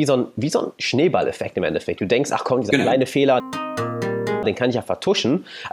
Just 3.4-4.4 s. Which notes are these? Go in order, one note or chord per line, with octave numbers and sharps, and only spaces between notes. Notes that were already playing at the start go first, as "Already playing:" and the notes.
Already playing: C4
D#4
A#2
G3
G#3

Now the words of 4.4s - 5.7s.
den kann ich ja vertuschen. Aber